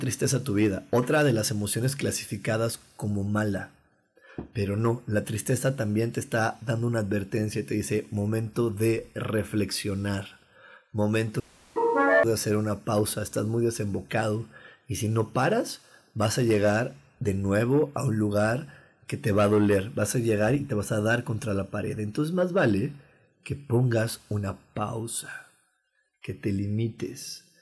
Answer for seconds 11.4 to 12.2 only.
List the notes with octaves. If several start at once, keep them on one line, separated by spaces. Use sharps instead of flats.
F4 A#4 A#5
C#4
D5 E5 G5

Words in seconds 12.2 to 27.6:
de hacer una pausa, estás muy desembocado y si no paras vas a llegar de nuevo a un lugar que te va a doler, vas a llegar y te vas a dar contra la pared. Entonces más vale que pongas una pausa, que te limites,